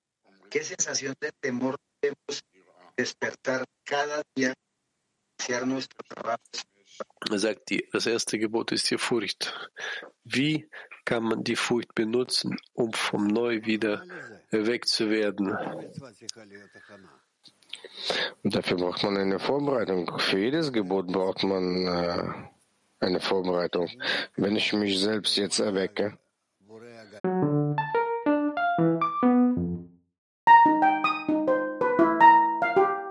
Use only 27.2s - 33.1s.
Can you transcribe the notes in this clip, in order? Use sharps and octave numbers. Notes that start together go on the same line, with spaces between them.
F#3
D3
A5
A#4
D4
F5
E3
D6
B3
F2
A#5
D#4
G5
D#6
D#4
C5
B4
E4
A#5
F5
G4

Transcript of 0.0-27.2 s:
¿Qué sensación de temor debemos despertar cada día? Er sagt, das erste Gebot ist die Furcht. Wie kann man die Furcht benutzen, um vom Neu wieder erweckt zu werden? Und dafür braucht man eine Vorbereitung. Für jedes Gebot braucht man äh, eine Vorbereitung. Wenn ich mich selbst jetzt erwecke,